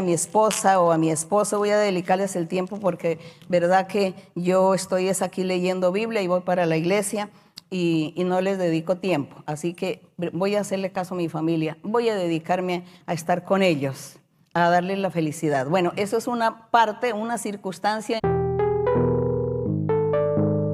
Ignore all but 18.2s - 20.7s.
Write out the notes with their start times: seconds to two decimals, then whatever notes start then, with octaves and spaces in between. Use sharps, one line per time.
18.23 E2 B2 G4
18.59 G#4
18.87 B4
18.95 E2 B2 A#4
19.66 G#2 D#3
19.89 A4
20.13 D5
20.37 G#2 D#3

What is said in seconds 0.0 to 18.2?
a mi esposa o a mi esposo, voy a dedicarles el tiempo porque verdad que yo estoy es aquí leyendo Biblia y voy para la iglesia y, no les dedico tiempo. Así que voy a hacerle caso a mi familia, voy a dedicarme a estar con ellos a darles la felicidad. Bueno, eso es una parte, una circunstancia